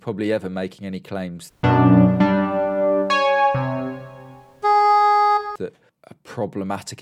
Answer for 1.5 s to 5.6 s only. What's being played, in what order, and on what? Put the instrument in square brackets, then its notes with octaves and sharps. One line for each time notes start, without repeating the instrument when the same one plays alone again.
[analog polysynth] F#2 B2 D4
G3 D4
C#5 G#5
C3
[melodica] G#4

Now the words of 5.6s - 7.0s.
that are problematic